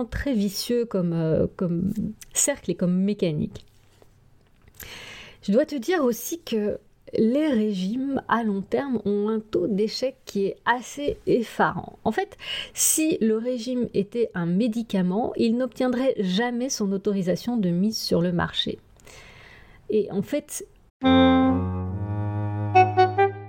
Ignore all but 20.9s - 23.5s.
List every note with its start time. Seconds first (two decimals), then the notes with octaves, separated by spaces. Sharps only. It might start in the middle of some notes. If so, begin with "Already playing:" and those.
21.03 F2 C4
21.46 F#2
21.89 G#2
22.75 F#4
22.97 F#4
23.18 G4